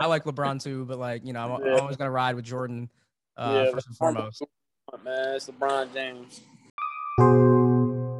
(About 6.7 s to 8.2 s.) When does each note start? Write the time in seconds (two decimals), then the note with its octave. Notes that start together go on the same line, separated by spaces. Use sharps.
6.78 D6 D#6
7.18 B2 F#4 G#4 C5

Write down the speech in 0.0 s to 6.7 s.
I like LeBron too, but like you know, I'm, I'm always gonna ride with Jordan uh, first and foremost. Man, it's LeBron James.